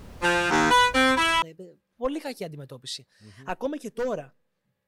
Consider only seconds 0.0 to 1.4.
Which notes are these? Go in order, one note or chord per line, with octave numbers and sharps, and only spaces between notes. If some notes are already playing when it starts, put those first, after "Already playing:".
F3
D#2
B4
C4
E4